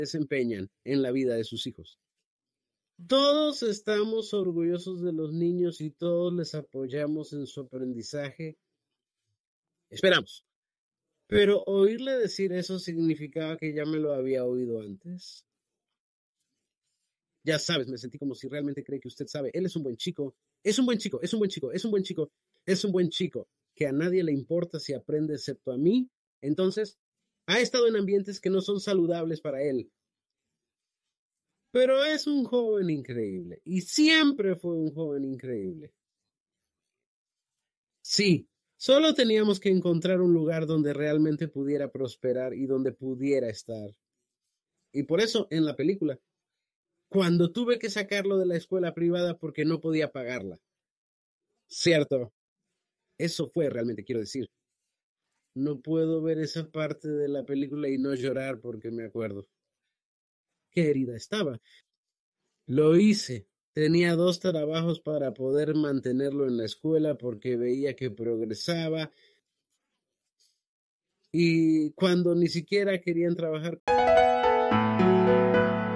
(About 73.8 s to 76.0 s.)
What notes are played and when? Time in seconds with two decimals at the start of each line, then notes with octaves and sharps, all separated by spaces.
73.88 B3 G#5
73.98 F#5
74.07 E5
74.15 B3 F#5
74.43 B3 A4
74.71 A2
74.99 F#3
75.27 B3
75.54 A2 B4